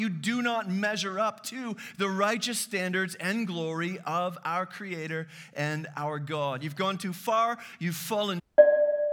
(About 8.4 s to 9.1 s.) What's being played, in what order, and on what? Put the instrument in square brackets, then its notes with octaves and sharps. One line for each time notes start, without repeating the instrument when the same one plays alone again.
[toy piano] D5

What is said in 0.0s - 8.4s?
You do not measure up to the righteous standards and glory of our Creator and our God. You've gone too far. You've fallen